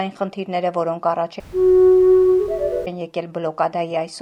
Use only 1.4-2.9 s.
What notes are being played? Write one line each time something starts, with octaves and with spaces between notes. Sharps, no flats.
F#4
G#4
E5
D5
B4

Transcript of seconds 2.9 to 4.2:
են եկել բլոկադայի այս